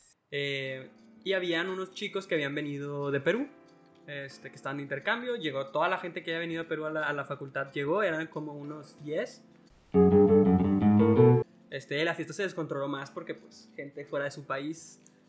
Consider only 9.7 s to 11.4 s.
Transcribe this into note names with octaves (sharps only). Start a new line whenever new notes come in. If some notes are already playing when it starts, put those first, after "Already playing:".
F#2 G#4
G2 G#4
G2 A4
F#2
F#2
G2
G#2
A2 A#4
B2 A4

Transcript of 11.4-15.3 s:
este, la fiesta se descontroló más porque pues gente fuera de su país